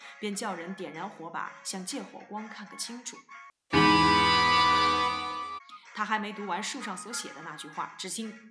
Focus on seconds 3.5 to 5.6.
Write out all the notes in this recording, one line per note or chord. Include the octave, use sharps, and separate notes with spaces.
E2 G#2 B3 B5 D6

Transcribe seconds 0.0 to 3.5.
便叫人点燃火把，想借火光看个清楚。